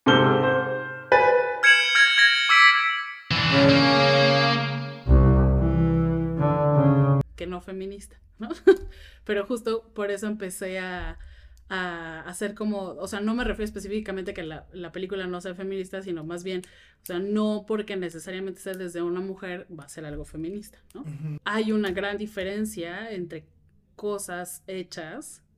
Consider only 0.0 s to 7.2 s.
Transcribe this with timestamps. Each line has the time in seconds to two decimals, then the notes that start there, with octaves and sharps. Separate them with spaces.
0.06 G#2 C3 A4 C5 F6 G7
0.43 C5
1.12 B4 G#5 A6
1.63 F6 G#6 C#7 D7 E7 F#7
1.95 F6 G#6 A#6
2.18 G#6 A#6
2.49 D6 E6 B6 D7
3.31 E3 D4
3.51 C#3
3.69 A#3
5.07 C2
5.59 E3
6.38 D3
6.75 C#3